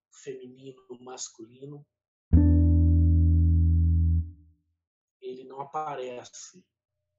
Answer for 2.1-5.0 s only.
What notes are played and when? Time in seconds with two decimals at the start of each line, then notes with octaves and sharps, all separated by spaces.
2.33 E2 D4